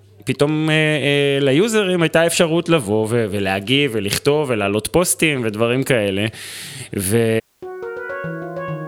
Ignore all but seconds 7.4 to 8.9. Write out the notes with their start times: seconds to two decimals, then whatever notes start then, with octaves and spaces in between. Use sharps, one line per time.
7.62 F#4
7.83 A#4
7.97 B4
8.10 C#5
8.24 E3
8.42 F4
8.57 C#5
8.68 D#3